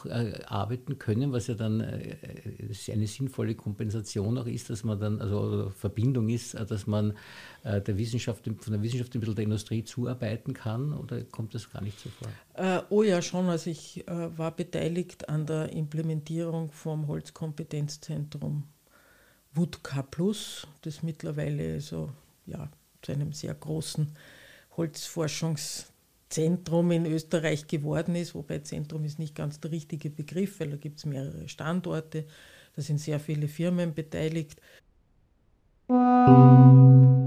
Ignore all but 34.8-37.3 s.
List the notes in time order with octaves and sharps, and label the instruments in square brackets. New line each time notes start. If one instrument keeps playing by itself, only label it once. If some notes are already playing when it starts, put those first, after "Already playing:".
[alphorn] B3
[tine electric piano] C3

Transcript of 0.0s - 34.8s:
äh, arbeiten können, was ja dann äh, eine sinnvolle Kompensation auch ist, dass man dann, also Verbindung ist, äh, dass man äh, der Wissenschaft, von der Wissenschaft ein bisschen der Industrie zuarbeiten kann oder kommt das gar nicht so vor? Äh, oh ja, schon. Also ich äh, war beteiligt an der Implementierung vom Holzkompetenzzentrum WUDK Plus, das mittlerweile so ja, zu einem sehr großen Holzforschungszentrum in Österreich geworden ist, wobei Zentrum ist nicht ganz der richtige Begriff, weil da gibt es mehrere Standorte, da sind sehr viele Firmen beteiligt,